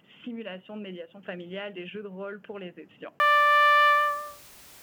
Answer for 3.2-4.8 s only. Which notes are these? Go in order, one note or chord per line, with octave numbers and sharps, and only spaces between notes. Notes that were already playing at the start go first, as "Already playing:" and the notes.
Already playing: D5